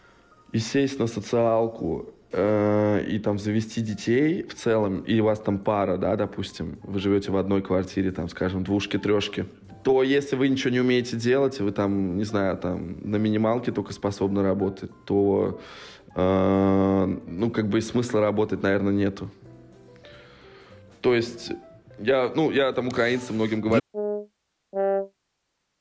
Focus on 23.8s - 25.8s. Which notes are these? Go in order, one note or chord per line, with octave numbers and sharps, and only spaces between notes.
G#3
G3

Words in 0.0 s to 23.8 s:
и сесть на социалку э, и там завести детей в целом, и у вас там пара, да, допустим, вы живете в одной квартире, там, скажем, двушки, трешки, то если вы ничего не умеете делать, вы там, не знаю, там на минималке только способны работать, то э, ну, как бы и смысла работать, наверное, нету. То есть я, ну, я там украинцам многим говорю.